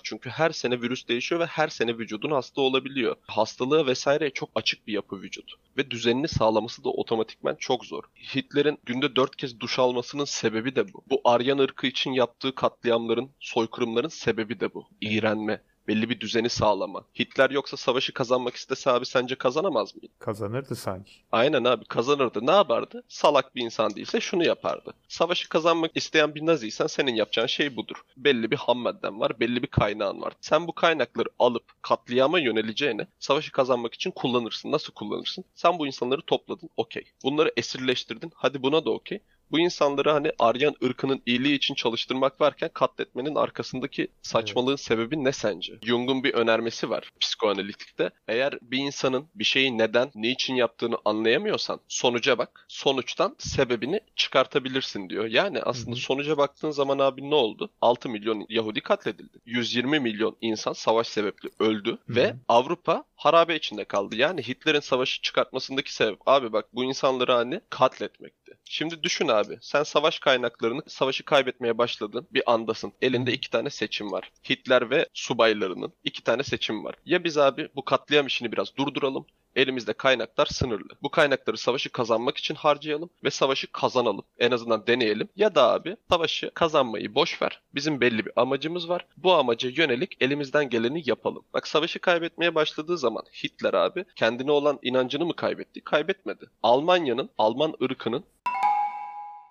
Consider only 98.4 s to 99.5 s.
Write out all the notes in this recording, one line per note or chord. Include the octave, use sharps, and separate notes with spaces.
B5
G5
G#5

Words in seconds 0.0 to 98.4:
Çünkü her sene virüs değişiyor ve her sene vücudun hasta olabiliyor. Hastalığı vesaireye çok açık bir yapı vücut. Ve düzenini sağlaması da otomatikman çok zor. Hitler'in günde dört kez duş almasının sebebi de bu. Bu Aryan ırkı için yaptığı katliamların, soykırımların sebebi de bu. İğrenme. Belli bir düzeni sağlama. Hitler yoksa savaşı kazanmak istese abi sence kazanamaz mıydı? Kazanırdı sanki. Aynen abi kazanırdı. Ne yapardı? Salak bir insan değilse şunu yapardı. Savaşı kazanmak isteyen bir naziysen senin yapacağın şey budur. Belli bir ham madden var, belli bir kaynağın var. Sen bu kaynakları alıp katliama yöneleceğine savaşı kazanmak için kullanırsın. Nasıl kullanırsın? Sen bu insanları topladın, okey. Bunları esirleştirdin, hadi buna da okey. Bu insanları hani Aryan ırkının iyiliği için çalıştırmak varken katletmenin arkasındaki saçmalığın sebebi ne sence? Jung'un bir önermesi var psikoanalitikte. Eğer bir insanın bir şeyi neden, niçin yaptığını anlayamıyorsan sonuca bak. Sonuçtan sebebini çıkartabilirsin diyor. Yani aslında Hı hı. sonuca baktığın zaman abi ne oldu? 6 milyon Yahudi katledildi. 120 milyon insan savaş sebepli öldü Hı ve. Avrupa harabe içinde kaldı. Yani Hitler'in savaşı çıkartmasındaki sebep abi bak bu insanları hani katletmekti. Şimdi düşün abi sen savaş kaynaklarını savaşı kaybetmeye başladın bir andasın. Elinde iki tane seçim var. Hitler ve subaylarının iki tane seçim var. Ya biz abi bu katliam işini biraz durduralım Elimizde kaynaklar sınırlı. Bu kaynakları savaşı kazanmak için harcayalım ve savaşı kazanalım. En azından deneyelim. Ya da abi savaşı kazanmayı boş ver. Bizim belli bir amacımız var. Bu amaca yönelik elimizden geleni yapalım. Bak savaşı kaybetmeye başladığı zaman Hitler abi kendine olan inancını mı kaybetti? Kaybetmedi. Almanya'nın, Alman ırkının